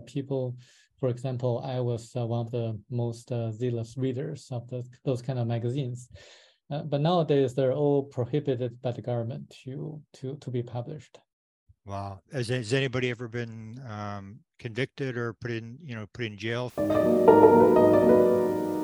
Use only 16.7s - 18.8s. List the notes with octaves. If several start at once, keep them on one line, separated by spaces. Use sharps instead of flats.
G#2 D5
D#5
D5
F#3 A#3
G#2 A#4
A#4
F#3 A#3
B4
G#2 D#5
D5
F#3 A#3
B4